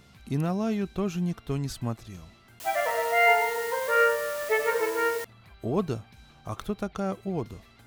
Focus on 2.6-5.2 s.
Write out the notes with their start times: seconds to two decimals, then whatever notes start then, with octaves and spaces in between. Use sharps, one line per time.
2.65 E5 G5
2.75 D5 F5
2.85 A#4 E5
2.96 E5
3.11 F5
3.27 A4
3.41 A#4
3.57 A#4
3.72 C5
3.87 A#4 D5
4.49 A4 E5
4.59 D5
4.65 A#4
4.69 C5
4.80 E4 A4
4.94 A#4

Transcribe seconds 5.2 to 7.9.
Ода? А кто такая Ода?